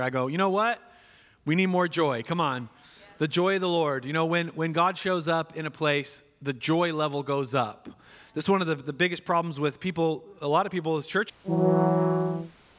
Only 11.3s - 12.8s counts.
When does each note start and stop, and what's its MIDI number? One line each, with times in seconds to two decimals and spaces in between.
11.47 12.40 52
11.47 12.40 54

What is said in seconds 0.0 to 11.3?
I go, You know what? We need more joy. Come on. The joy of the Lord. You know, when, when God shows up in a place, the joy level goes up. This is one of the, the biggest problems with people, a lot of people's church